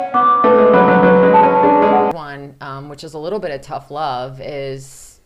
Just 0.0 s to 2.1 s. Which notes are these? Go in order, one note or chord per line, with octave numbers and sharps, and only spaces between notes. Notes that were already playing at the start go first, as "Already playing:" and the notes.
Already playing: C#4 F#5
B3 D6
A3 B4
G#3
F#3 B5
F#3
F#3 B4
G#3
A5
C#4
D4 G#4
G#3
F#5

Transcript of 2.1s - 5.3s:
one um, which is a little bit of tough love is